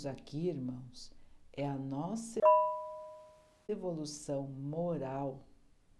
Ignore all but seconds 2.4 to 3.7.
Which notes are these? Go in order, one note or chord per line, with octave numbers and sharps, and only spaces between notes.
D#5 B5